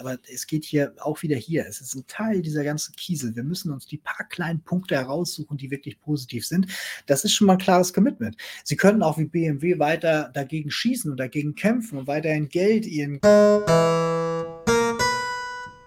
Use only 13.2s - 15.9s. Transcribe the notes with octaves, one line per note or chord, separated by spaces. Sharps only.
G#3
E3
A#3
B4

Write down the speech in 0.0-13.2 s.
Aber es geht hier auch wieder hier. Es ist ein Teil dieser ganzen Kiesel. Wir müssen uns die paar kleinen Punkte heraussuchen, die wirklich positiv sind. Das ist schon mal ein klares Commitment. Sie können auch wie BMW weiter dagegen schießen und dagegen kämpfen und weiterhin Geld ihren